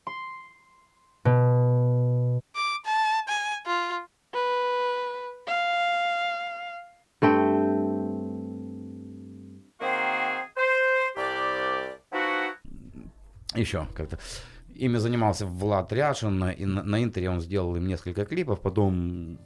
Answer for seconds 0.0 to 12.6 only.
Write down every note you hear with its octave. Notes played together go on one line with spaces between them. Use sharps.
C6
B2
D6
A5
G#5
F4
B4
F5
G2 A3 C4 G5
D#3 A#3 C4 F#4 G#4 C5
C5
C2 G4 D5
F3 B3 D#4 E4 F#4